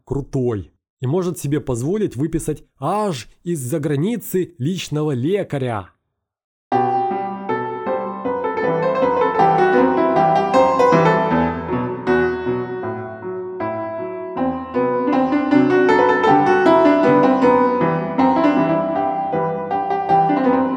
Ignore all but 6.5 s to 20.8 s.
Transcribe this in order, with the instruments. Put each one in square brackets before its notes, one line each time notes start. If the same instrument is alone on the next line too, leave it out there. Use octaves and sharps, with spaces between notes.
[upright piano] B2 G4
G3
B2 A4
G3 C5
F#2 B4
A4
A4
E3 G3 B4
C5
C5
F#2 B4
B4
A4
A4
E3 G3 G4
F#4
B3
F#2 C4
E4
E3 G3 G4
G4
F#2 C5
B4
E3 G3
A4
E2
B2 F#3
E2 F#4
B2 F#3
A2
F#3
A2 E4
F#3
E2 C4
C3 F#3 B3
D4
E2 C4
D4
C3 F#3 D4
F#4
F#2 A4
B4
A4
A4
D3 G3 G4
F#4
F#2 E4
D4
D3 G3 B3
C4
F#2 B3
E3 G3
F#2 C4
E4
D4
E3 G3
E4
G2 G4
E3 G3 B4
G2 G4
G4
E3 G3 G4
D4
C4
B3
F#2
C4